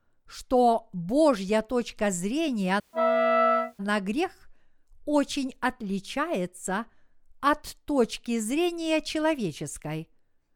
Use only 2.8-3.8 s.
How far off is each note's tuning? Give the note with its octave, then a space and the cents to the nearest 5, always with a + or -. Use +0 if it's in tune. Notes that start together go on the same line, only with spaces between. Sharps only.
A#3 +40 E5 +0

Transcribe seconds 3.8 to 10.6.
на грех очень отличается от точки зрения человеческой.